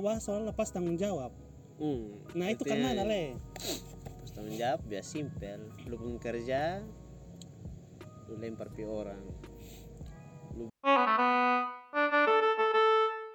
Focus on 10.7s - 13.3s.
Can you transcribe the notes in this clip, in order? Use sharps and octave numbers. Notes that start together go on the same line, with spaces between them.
C#4
B3
A3
B3
D4
D4
A4
A4
A4
A4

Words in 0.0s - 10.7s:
bahas soal lepas tanggung jawab. Hmm, nah itu kan artinya mana le? lepas tanggung jawab biar simpel. Lu pun kerja lu lempar ke orang. Lu